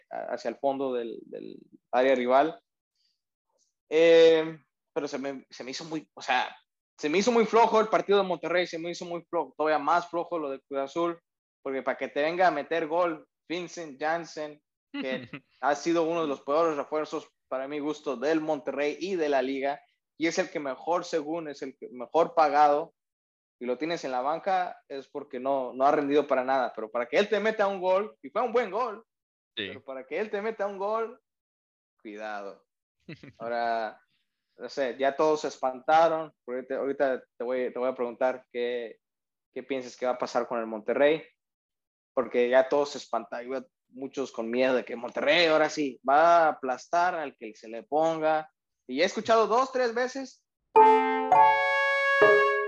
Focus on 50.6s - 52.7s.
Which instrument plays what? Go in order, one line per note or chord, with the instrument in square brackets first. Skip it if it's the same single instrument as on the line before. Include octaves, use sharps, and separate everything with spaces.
[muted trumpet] C4 [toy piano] A4 A5
[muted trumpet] C#5 [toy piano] F#5 A5
[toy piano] G#4 D#5